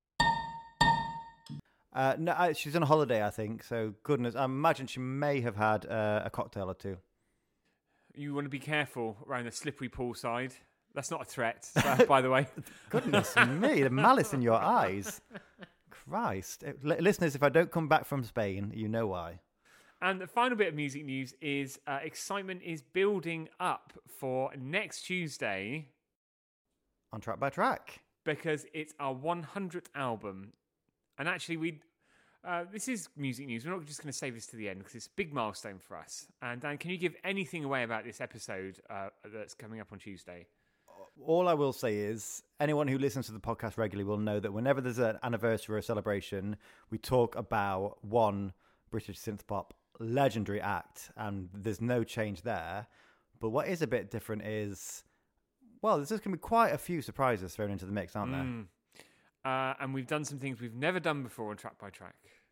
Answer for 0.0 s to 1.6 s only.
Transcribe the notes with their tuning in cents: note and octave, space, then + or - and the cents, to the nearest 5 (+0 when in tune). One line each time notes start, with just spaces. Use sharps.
A#5 -30
A#5 -30